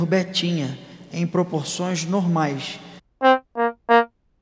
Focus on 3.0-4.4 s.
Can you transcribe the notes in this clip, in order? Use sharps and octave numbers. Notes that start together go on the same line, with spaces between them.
C4
A#3
A#3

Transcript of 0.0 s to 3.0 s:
Betinha em proporções normais,